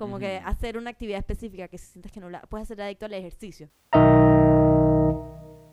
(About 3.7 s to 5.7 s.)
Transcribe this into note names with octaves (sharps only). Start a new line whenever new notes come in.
B1 D#3 D#5 E5 A#5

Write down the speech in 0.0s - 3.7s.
Como que hacer una actividad específica que si sientes que no la... Puedes ser adicto al ejercicio.